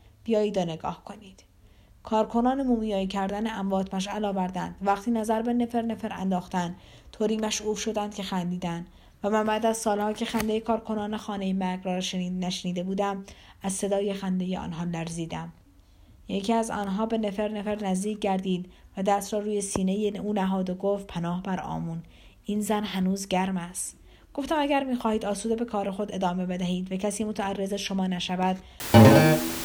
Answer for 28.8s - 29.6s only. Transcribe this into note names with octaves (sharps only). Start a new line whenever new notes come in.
A#2
A2
C3
C#3
D#3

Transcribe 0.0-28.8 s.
بیایید و نگاه کنید. کارکنان مومیایی کردن اموات مشعل آوردند. وقتی نظر به نفر نفر انداختند طوری مشعوف شدند که خندیدند. و من بعد از سالها که خنده کارکنان خانه مرگ را شنید نشنیده بودم از صدای خنده آنها لرزیدم. یکی از آنها به نفر نفر نزدیک گردید و دست را روی سینه او نهاد و گفت پناه بر آمون این زن هنوز گرم است گفتم اگر می‌خواهید آسوده به کار خود ادامه بدهید و کسی متعرض شما نشود